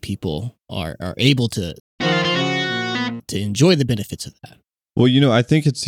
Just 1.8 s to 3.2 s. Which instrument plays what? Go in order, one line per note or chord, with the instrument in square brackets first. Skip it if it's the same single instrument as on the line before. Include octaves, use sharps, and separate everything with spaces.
[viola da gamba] D#3 F3 [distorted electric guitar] F#4
[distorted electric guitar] F4
F4
[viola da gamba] C#3 [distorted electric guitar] F#4
[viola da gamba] A#2
[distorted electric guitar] B3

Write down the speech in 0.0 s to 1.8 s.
of people are are able to